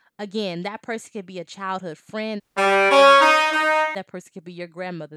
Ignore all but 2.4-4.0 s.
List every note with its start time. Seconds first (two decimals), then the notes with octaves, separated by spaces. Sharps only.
2.57 G3
2.89 C#4
3.20 D#4
3.52 D#4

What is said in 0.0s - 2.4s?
Again, that person could be a childhood friend.